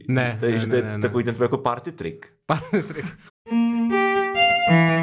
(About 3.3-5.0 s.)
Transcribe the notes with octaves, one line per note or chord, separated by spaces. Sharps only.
A#3
G4
F5
E3